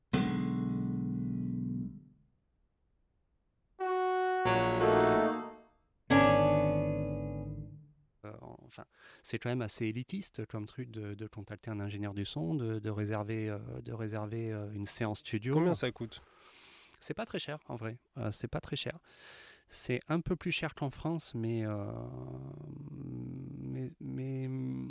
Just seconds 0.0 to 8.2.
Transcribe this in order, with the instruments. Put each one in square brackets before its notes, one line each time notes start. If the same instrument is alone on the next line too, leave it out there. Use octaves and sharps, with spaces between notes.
[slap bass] B1 D3 G#3
[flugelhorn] F#4
[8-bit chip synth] A#1 [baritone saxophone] F#3
[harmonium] A3 D#4 A4 [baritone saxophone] A#3 [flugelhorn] F#4
[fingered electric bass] G#1 D3 D#3 [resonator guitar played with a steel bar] B3 C#4 D4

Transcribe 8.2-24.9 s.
enfin, c'est quand même assez élitiste comme truc de, contacter un ingénieur du son, de, de réserver, de réserver une séance studio. Combien ça coûte? C'est pas très cher en vrai. Euh, c'est pas très cher. C'est un peu plus cher qu'en France, mais, euh, mais,